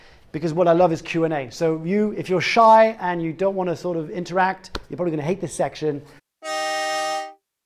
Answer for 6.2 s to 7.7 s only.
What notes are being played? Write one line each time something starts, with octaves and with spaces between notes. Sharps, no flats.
D#4 G4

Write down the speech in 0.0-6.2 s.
because what I love is Q&A. So you, if you're shy and you don't want to sort of interact, you're probably going to hate this section.